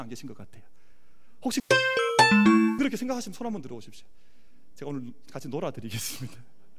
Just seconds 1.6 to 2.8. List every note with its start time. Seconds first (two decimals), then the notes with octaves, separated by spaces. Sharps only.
1.71 C5
1.97 A#4 E6
2.19 A5
2.31 G#3
2.45 A3 E4 C#6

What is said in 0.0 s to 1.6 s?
안 계신 것 같아요. 혹시